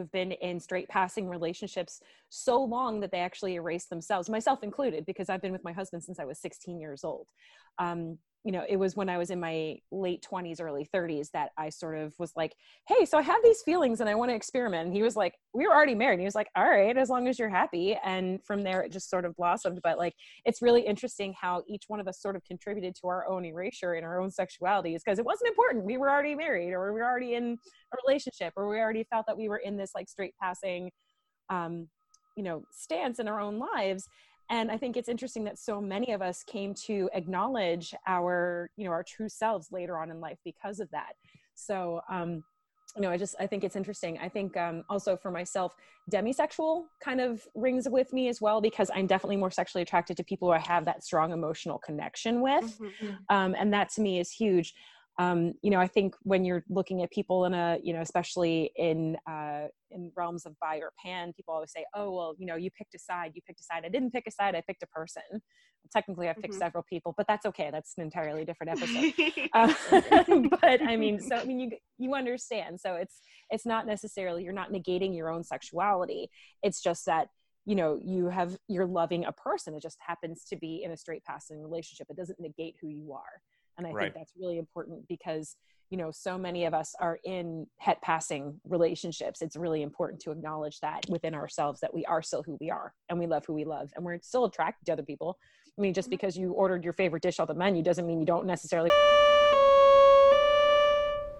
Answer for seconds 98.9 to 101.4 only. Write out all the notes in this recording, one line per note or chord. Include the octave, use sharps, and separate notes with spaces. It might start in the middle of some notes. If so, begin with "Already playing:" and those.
Already playing: D5
C#5
D5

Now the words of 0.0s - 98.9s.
have been in straight passing relationships so long that they actually erase themselves, myself included, because I've been with my husband since I was 16 years old. Um, you know, it was when I was in my late 20s, early 30s that I sort of was like, hey, so I have these feelings and I want to experiment. And he was like, we were already married. And he was like, all right, as long as you're happy. And from there, it just sort of blossomed. But like, it's really interesting how each one of us sort of contributed to our own erasure in our own sexualities because it wasn't important. We were already married or we were already in a relationship or we already felt that we were in this like straight passing, um, you know, stance in our own lives and i think it's interesting that so many of us came to acknowledge our you know our true selves later on in life because of that. So um you know i just i think it's interesting. I think um also for myself demisexual kind of rings with me as well because i'm definitely more sexually attracted to people who i have that strong emotional connection with. Mhm. um, and that to me is huge um, you know i think when you're looking at people in a you know especially in uh, in realms of bi or pan people always say oh well you know you picked a side you picked a side. I didn't pick a side i picked a person. Technically i've picked Mhm. several people but that's okay. That's an entirely different episode. Uh, but i mean so i mean you you understand. So it's it's not necessarily you're not negating your own sexuality. It's just that you know you have you're loving a person. It just happens to be in a straight passing relationship. It doesn't negate who you are and i Right. think that's really important because you know so many of us are in het passing relationships it's really important to acknowledge that within ourselves that we are still who we are and we love who we love and we're still attracted to other people i mean just mm-hmm. because you ordered your favorite dish on the menu doesn't mean you don't necessarily